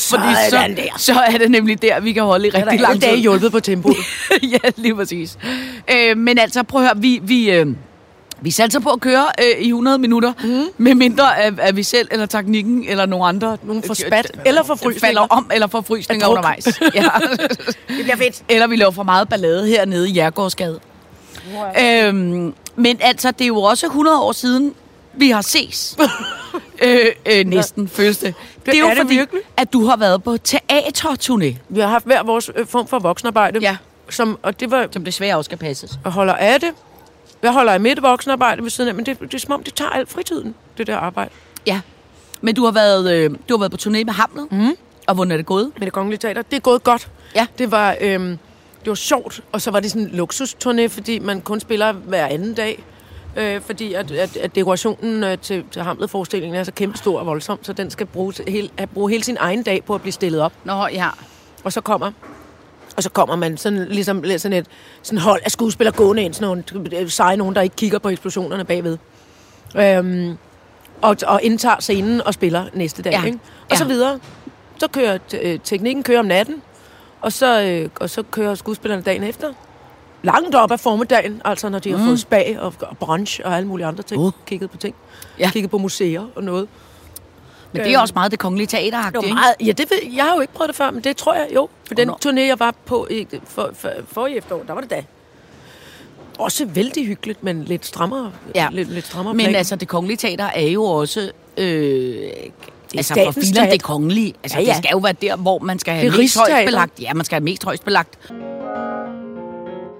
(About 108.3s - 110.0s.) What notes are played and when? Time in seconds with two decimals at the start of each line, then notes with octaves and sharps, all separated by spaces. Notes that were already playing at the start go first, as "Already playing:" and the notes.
Already playing: F#3 G#3 A#3
108.40 C#4
108.60 C4 C#4 G#4 D#5 F#5
108.75 A#3
108.91 C4
109.06 A#3
109.21 G#3
109.36 F3
109.51 F3
109.66 F#3
109.82 G#3